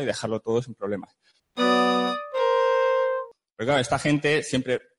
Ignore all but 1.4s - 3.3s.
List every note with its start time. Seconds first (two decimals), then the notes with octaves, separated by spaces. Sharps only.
1.57 F#3 B3 D5 D#6
2.34 A#4 C5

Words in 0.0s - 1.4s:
y dejarlo todo sin problemas.